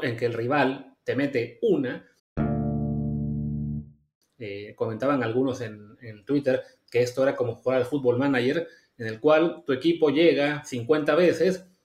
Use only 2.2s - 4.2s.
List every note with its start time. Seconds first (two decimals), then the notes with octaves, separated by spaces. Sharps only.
2.37 D2 A#2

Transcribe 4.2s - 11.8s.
Eh, comentaban algunos en, Twitter que esto era como jugar al fútbol manager, en el cual tu equipo llega 50 veces,